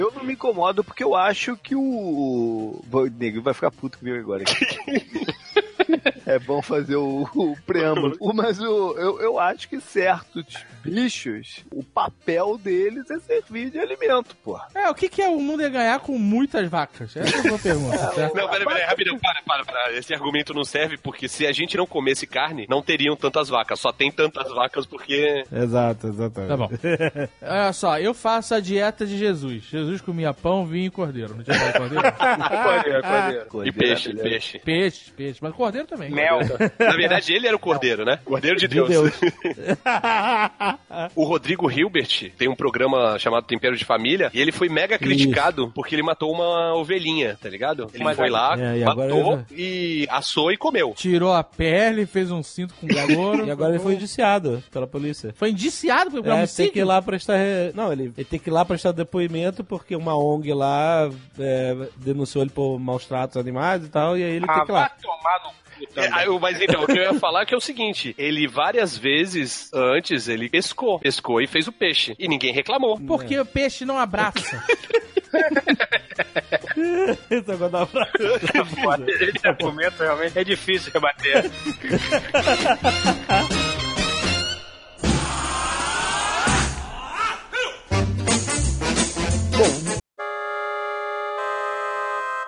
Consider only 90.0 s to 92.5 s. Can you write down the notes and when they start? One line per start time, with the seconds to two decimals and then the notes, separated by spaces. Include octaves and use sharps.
90.19 G#4 C#5 D5 F5
91.37 C5 D#5 E5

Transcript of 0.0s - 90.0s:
Eu não me incomodo porque eu acho que o. o nego vai ficar puto comigo agora. É bom fazer o, o preâmbulo. O- Mas o, eu, eu acho que certos bichos, o papel deles é servir de alimento, pô. É, o que, que é o mundo ia ganhar com muitas vacas? Essa é a sua pergunta, certo? Não, peraí, peraí, rapidão, para, para, para. Esse argumento não serve porque se a gente não comesse carne, não teriam tantas vacas. Só tem tantas vacas porque. Exato, exatamente. Tá bom. Olha só, eu faço a dieta de Jesus. Jesus comia pão, vinho e cordeiro. Não tinha cordeiro? Cordeiro, cordeiro. E Coisa, peixe, peixe. Peixe, peixe. Mas cordeiro também. Mel. Na verdade, ele era o cordeiro, né? Cordeiro de De Deus. Deus. O Rodrigo Hilbert tem um programa chamado Tempero de Família e ele foi mega criticado porque ele matou uma ovelhinha, tá ligado? Ele Mas foi lá, É, e agora matou ele e assou e comeu. Tirou a pele, fez um cinto com gagouro. E agora ele foi indiciado pela polícia. Foi indiciado por É, tem que ir lá prestar. re- Não, ele, ele tem que ir lá prestar depoimento porque uma ONG lá é, denunciou ele por maus tratos animais e tal, e aí ele Ah, tem que ir lá. tomar no É, eu- mas então, o que eu ia falar é que é o seguinte: ele várias vezes antes ele pescou, pescou e fez o peixe. E ninguém reclamou. Porque o peixe não abraça. Esse negócio da frase. Esse argumento realmente é difícil rebater.